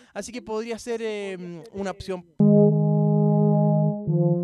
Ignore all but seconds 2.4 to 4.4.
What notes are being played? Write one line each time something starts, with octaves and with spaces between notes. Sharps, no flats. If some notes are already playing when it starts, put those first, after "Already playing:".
Already playing: D#3 G#3
G#3
D#3 F3